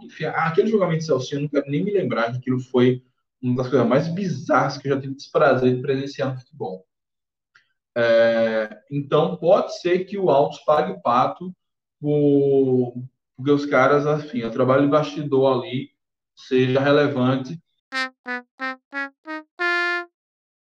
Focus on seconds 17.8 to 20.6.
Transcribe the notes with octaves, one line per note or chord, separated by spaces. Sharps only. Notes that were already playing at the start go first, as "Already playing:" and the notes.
C4
B3
C4
C#4
D#4
F4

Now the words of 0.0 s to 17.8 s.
Enfim, aquele julgamento de Celcinho, eu não quero nem me lembrar que aquilo foi uma das coisas mais bizarras que eu já tive desprazer de presenciar no futebol. É, então, pode ser que o Altos pague o pato por, porque os caras, enfim, o trabalho de bastidor ali seja relevante